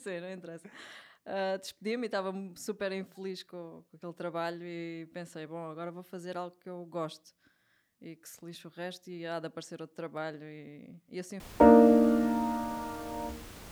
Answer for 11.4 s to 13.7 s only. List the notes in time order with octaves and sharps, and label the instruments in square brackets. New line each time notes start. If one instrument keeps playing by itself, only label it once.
[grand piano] A#3 D4 D#4 A#4